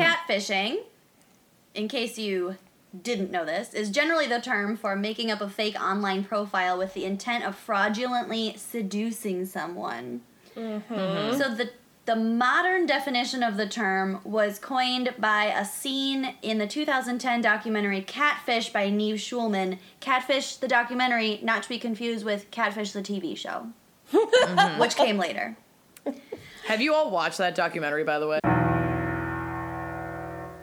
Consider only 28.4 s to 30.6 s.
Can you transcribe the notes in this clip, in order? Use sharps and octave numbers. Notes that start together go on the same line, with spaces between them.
B1 E2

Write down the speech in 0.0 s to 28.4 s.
Catfishing, in case you didn't know this, is generally the term for making up a fake online profile with the intent of fraudulently seducing someone. Mm-hmm. mm-hmm. So the the modern definition of the term was coined by a scene in the 2010 documentary Catfish by Nev Schulman. Catfish, the documentary, not to be confused with Catfish, the TV show, mm-hmm. which came later. Have you all watched that documentary, by the way?